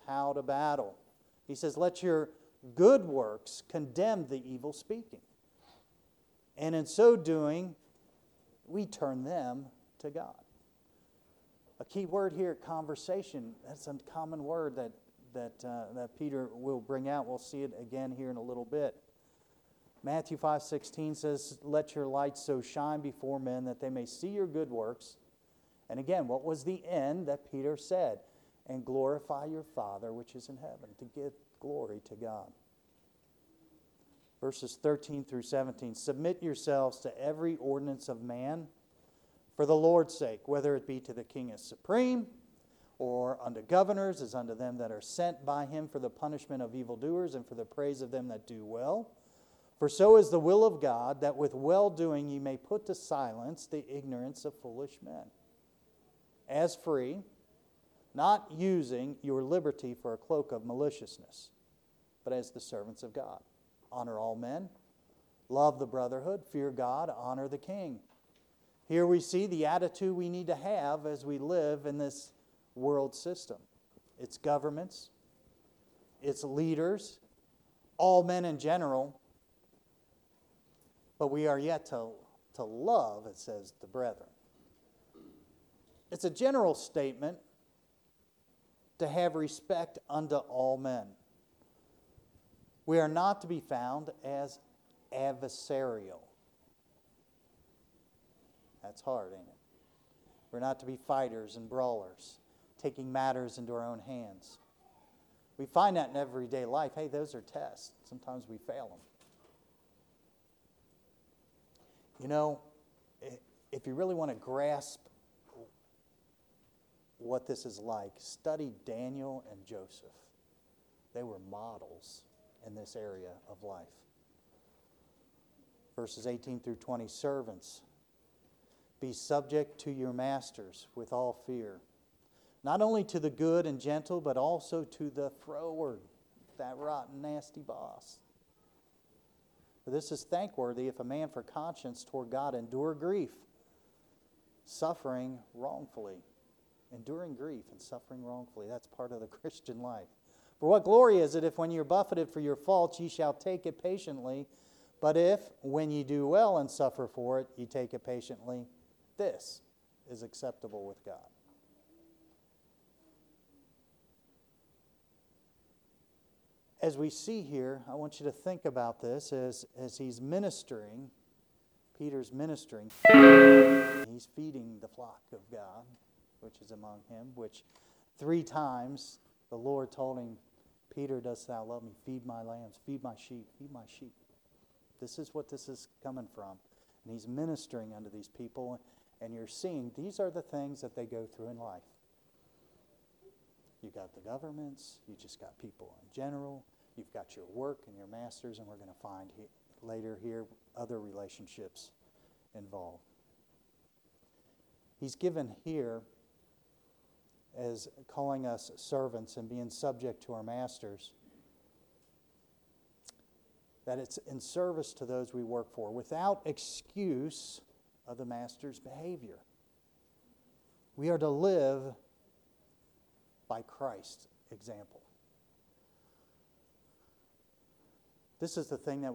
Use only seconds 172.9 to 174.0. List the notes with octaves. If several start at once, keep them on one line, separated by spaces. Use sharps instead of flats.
C#4 G#4 A4 C5 E5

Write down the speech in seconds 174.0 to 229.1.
he's feeding the flock of God, which is among him, which three times the Lord told him, Peter, dost thou love me? Feed my lambs, feed my sheep, feed my sheep. This is what this is coming from. And he's ministering unto these people, and you're seeing these are the things that they go through in life. You got the governments, you just got people in general, You've got your work and your masters, and we're going to find he, later here other relationships involved. he's given here as calling us servants and being subject to our masters, that it's in service to those we work for without excuse of the master's behavior. We are to live by Christ's example. This is the thing that